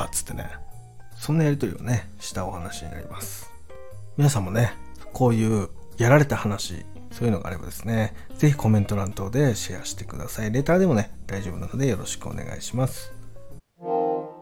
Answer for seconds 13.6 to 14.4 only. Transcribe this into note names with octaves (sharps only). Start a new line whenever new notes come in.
D#3 F3 C4